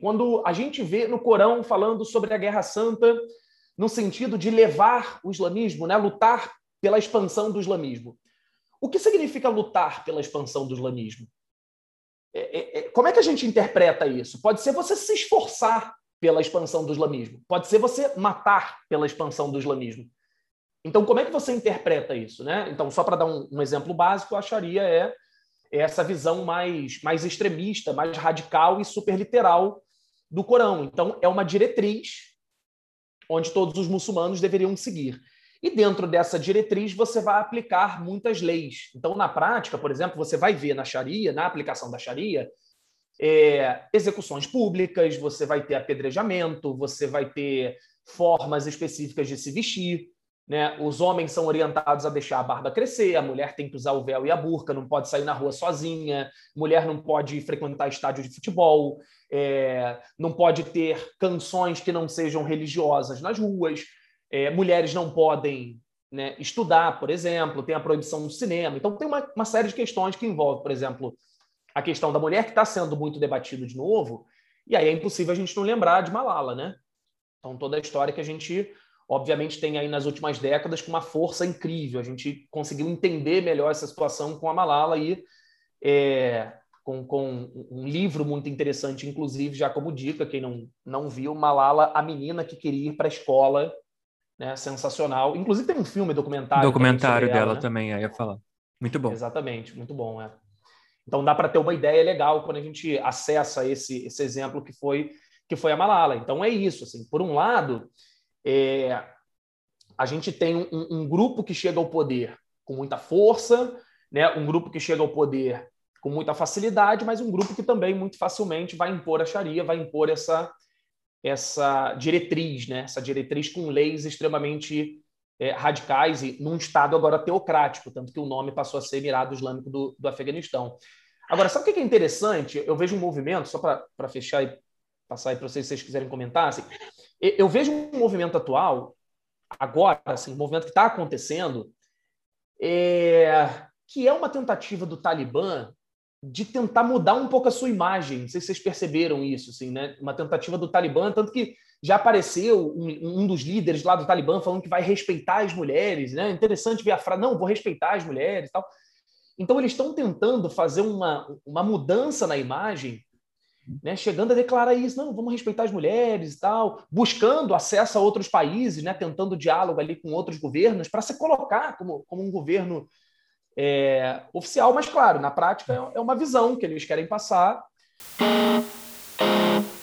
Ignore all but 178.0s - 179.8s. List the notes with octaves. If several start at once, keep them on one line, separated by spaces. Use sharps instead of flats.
A#3 G#4 D#5
G#3 F4 G#4 C5 D#5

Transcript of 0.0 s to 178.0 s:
Quando a gente vê no Corão falando sobre a Guerra Santa, no sentido de levar o islamismo, né, lutar pela expansão do islamismo. O que significa lutar pela expansão do islamismo? É, é, é, como é que a gente interpreta isso? Pode ser você se esforçar pela expansão do islamismo, pode ser você matar pela expansão do islamismo. Então, como é que você interpreta isso? Né? Então, só para dar um, um exemplo básico, eu acharia é essa visão mais, mais extremista, mais radical e superliteral do Corão. Então, é uma diretriz onde todos os muçulmanos deveriam seguir. E dentro dessa diretriz, você vai aplicar muitas leis. Então, na prática, por exemplo, você vai ver na Sharia, na aplicação da Sharia, é, execuções públicas, você vai ter apedrejamento, você vai ter formas específicas de se vestir, né? Os homens são orientados a deixar a barba crescer, a mulher tem que usar o véu e a burca, não pode sair na rua sozinha, mulher não pode frequentar estádio de futebol, é, não pode ter canções que não sejam religiosas nas ruas, é, mulheres não podem né, estudar, por exemplo, tem a proibição do cinema. Então, tem uma, uma série de questões que envolvem, por exemplo, a questão da mulher, que está sendo muito debatido de novo, e aí é impossível a gente não lembrar de Malala, né? Então, toda a história que a gente obviamente tem aí nas últimas décadas com uma força incrível. A gente conseguiu entender melhor essa situação com a Malala e é, com, com um livro muito interessante, inclusive, já como dica, quem não, não viu, Malala, a menina que queria ir para a escola, né? sensacional. Inclusive tem um filme documentário. Documentário dela ela, né? também, aí ia falar. Muito bom. Exatamente, muito bom, é. Então dá para ter uma ideia legal quando a gente acessa esse, esse exemplo que foi que foi a Malala. Então é isso, assim. Por um lado, é, a gente tem um, um, grupo que chega ao poder com muita força, né? Um grupo que chega ao poder com muita facilidade, mas um grupo que também muito facilmente vai impor a Sharia, vai impor essa essa diretriz, né? Essa diretriz com leis extremamente é, radicais e num estado agora teocrático, tanto que o nome passou a ser Emirado Islâmico do, do Afeganistão. Agora, sabe o que é interessante? Eu vejo um movimento, só para fechar e passar aí para vocês, se vocês quiserem comentar, assim, eu vejo um movimento atual, agora, assim, um movimento que está acontecendo, é, que é uma tentativa do Talibã de tentar mudar um pouco a sua imagem. Não sei se vocês perceberam isso, assim, né? Uma tentativa do Talibã, tanto que já apareceu um, um, dos líderes lá do Talibã falando que vai respeitar as mulheres, né? Interessante ver a frase, não, vou respeitar as mulheres, tal. Então eles estão tentando fazer uma, uma mudança na imagem, né? Chegando a declarar isso, não, vamos respeitar as mulheres e tal, buscando acesso a outros países, né? Tentando diálogo ali com outros governos para se colocar como, como um governo é, oficial, mas claro, na prática é uma visão que eles querem passar